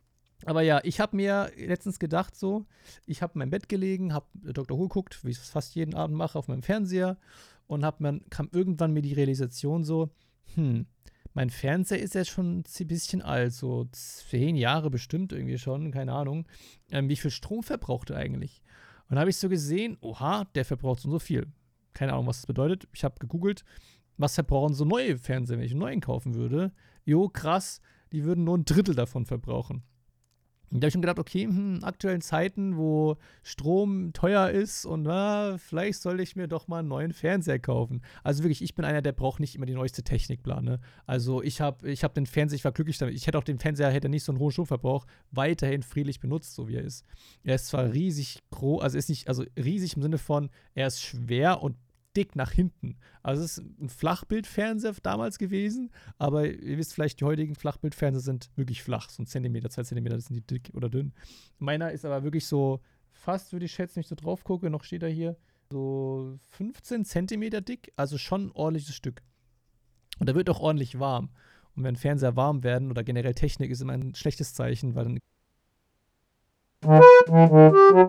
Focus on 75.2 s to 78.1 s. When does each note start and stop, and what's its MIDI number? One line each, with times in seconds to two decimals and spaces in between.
76.85 76.98 51
76.99 77.20 71
77.29 77.44 52
77.49 77.67 51
77.71 77.90 67
77.91 78.01 54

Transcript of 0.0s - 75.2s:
Aber ja, ich habe mir letztens gedacht so, ich habe in meinem Bett gelegen, habe Dr. Who geguckt, wie ich es fast jeden Abend mache, auf meinem Fernseher und hab man kam irgendwann mir die Realisation so, hm, mein Fernseher ist jetzt schon ein bisschen alt, so zehn Jahre bestimmt irgendwie schon, keine Ahnung. Ähm, wie viel Strom verbraucht er eigentlich? Und habe ich so gesehen, oha, der verbraucht so so viel keine Ahnung, was das bedeutet. Ich habe gegoogelt. was verbrauchen so neue Fernseher, wenn ich einen neuen kaufen würde? Jo, krass, die würden nur ein Drittel davon verbrauchen. Und da habe ich schon gedacht, okay, in hm, aktuellen Zeiten, wo Strom teuer ist und na, vielleicht sollte ich mir doch mal einen neuen Fernseher kaufen. Also wirklich, ich bin einer, der braucht nicht immer die neueste Technikplan. Ne? Also ich habe ich hab den Fernseher, ich war glücklich damit. Ich hätte auch den Fernseher, hätte nicht so einen hohen Stromverbrauch, weiterhin friedlich benutzt, so wie er ist. Er ist zwar riesig groß, also ist nicht, also riesig im Sinne von, er ist schwer und dick nach hinten. Also es ist ein Flachbildfernseher damals gewesen, aber ihr wisst vielleicht, die heutigen Flachbildfernseher sind wirklich flach, so ein Zentimeter, zwei Zentimeter, das sind die dick oder dünn. Meiner ist aber wirklich so fast, würde ich schätzen, wenn ich so drauf gucke, noch steht er hier, so 15 Zentimeter dick, also schon ein ordentliches Stück. Und da wird auch ordentlich warm. Und wenn Fernseher warm werden oder generell Technik ist immer ein schlechtes Zeichen, weil dann